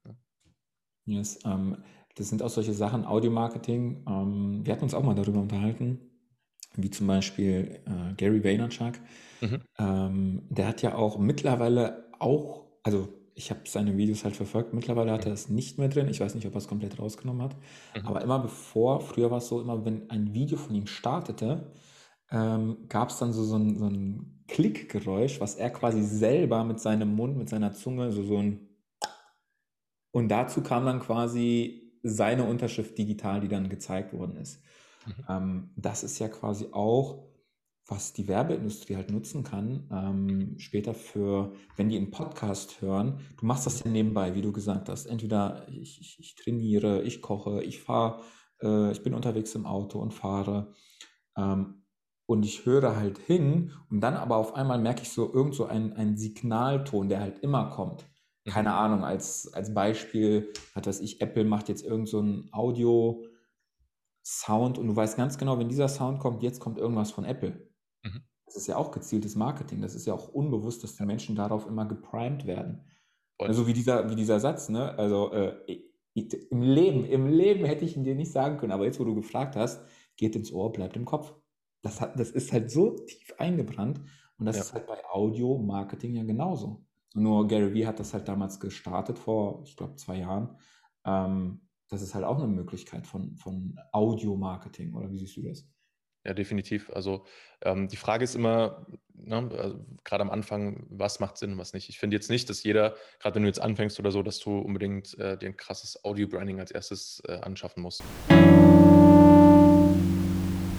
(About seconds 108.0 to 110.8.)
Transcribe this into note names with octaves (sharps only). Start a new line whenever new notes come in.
F#2 E3 C#4 D4